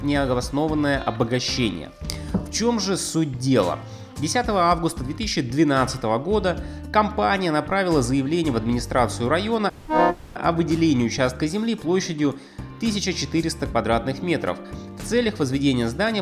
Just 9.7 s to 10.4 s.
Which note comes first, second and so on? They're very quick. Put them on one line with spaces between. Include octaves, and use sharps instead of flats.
D#4 B3 F3 F4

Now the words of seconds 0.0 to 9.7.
необоснованное обогащение. В чем же суть дела? 10 августа 2012 года компания направила заявление в администрацию района